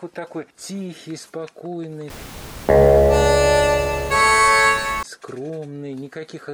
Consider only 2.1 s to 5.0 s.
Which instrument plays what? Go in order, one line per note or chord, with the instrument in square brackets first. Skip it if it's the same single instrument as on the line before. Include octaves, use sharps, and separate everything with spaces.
[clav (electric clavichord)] C#2
[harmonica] D4
A3 C#5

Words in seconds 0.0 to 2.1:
вот такой тихий, спокойный,